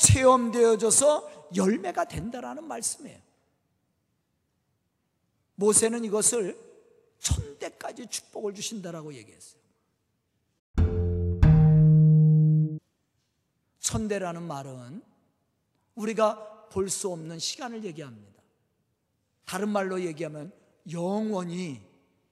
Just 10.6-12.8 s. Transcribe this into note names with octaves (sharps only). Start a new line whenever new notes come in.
F2
D#3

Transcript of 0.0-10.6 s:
체험되어져서 열매가 된다라는 말씀이에요. 모세는 이것을 천대까지 축복을 주신다라고 얘기했어요.